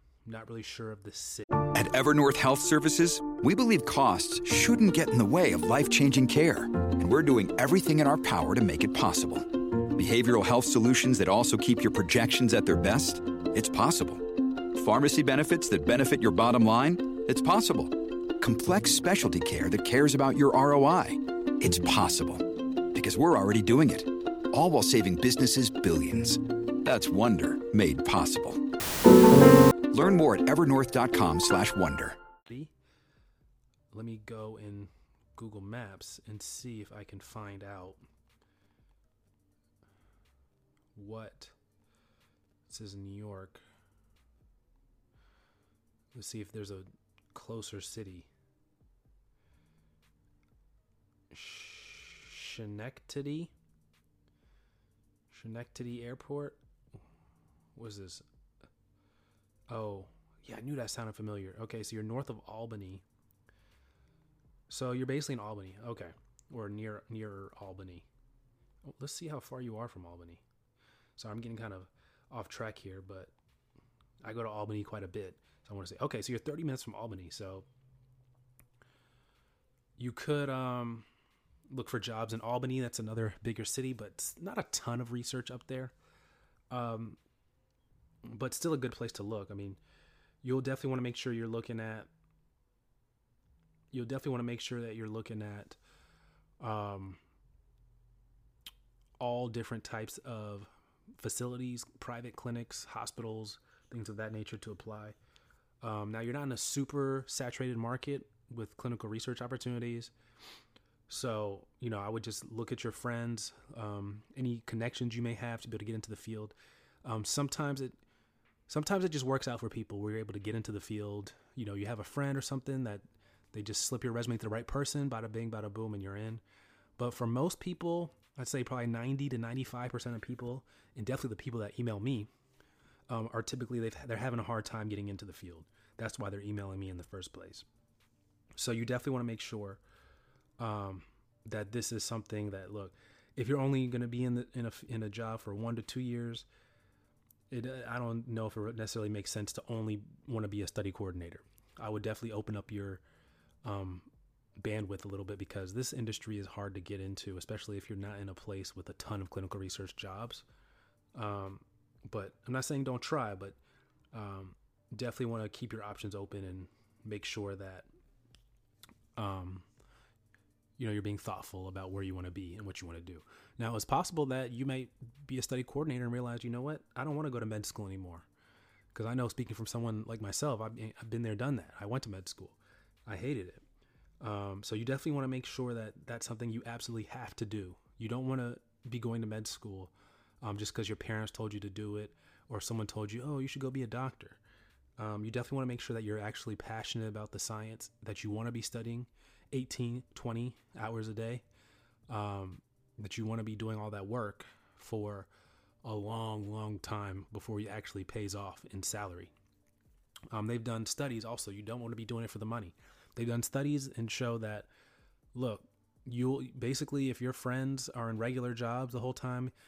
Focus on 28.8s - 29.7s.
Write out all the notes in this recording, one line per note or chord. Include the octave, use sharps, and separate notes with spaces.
F#3 A3 B3
A3 B3
C#3
A#3 C4